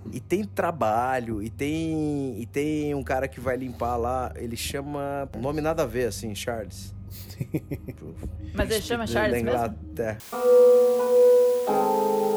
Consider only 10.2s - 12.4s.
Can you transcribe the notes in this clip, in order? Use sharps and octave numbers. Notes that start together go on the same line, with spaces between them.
A#3 B3
B4
D#3 G#3 C4 A4